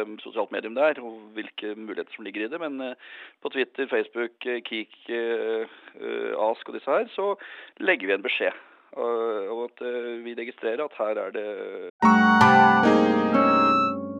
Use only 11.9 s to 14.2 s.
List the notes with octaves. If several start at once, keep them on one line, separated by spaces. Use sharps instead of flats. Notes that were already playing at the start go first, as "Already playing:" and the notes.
G2 A3 F#5 A#5 C#6 E6
C3 A5 B5 D6
A#3 D#4 G#4
C#4 E6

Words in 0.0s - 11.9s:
sosialt medium det er, og hvilke muligheter som ligger i det. Men på Twitter, Facebook, Kik, Ask og disse her, så legger vi en beskjed. Og at vi registrerer at her er det